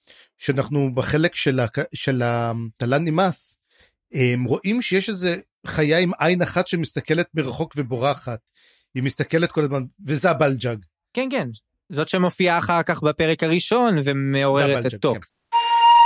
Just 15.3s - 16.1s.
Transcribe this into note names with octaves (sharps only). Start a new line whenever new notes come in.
A#5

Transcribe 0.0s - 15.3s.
שאנחנו בחלק של. של התלן אימאס רואים שיש איזה חיה עם עין אחת שמסתכלת מרחוק ובורחת. היא מסתכלת כל הזמן וזה הבלג'אג. כן כן זאת שמופיעה אחר כך בפרק הראשון ומעוררת את טוק כן.